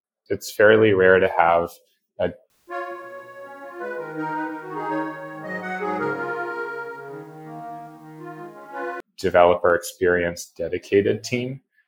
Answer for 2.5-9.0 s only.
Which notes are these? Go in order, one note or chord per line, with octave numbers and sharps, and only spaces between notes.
F4 C#5
B2
B2
B2
C#4
F4
G#3 B4
D#3 A#4
D#4 A#4
D#3 B4
D#3 A#4
F#4
D#4 G#4
D#3 C#5
D#3
G#2
F#3 D#5
F#3 F#5
G#2 G#4
C#3 A#4
F4
C#3
C#3
C#3
C#3
D#3
D#3
A#3
D#3
D#3
D#3
F4
G#3
C#4
F4 B4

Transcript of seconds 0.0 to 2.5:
it's fairly rare to have a